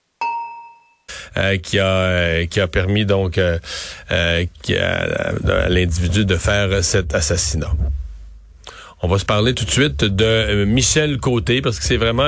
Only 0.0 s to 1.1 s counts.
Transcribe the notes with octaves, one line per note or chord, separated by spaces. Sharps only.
A#5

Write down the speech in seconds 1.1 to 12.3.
euh, qui a euh, qui a permis donc euh, qui à l'individu de faire cet assassinat. On va se parler tout de suite de euh, Michel Côté parce que c'est vraiment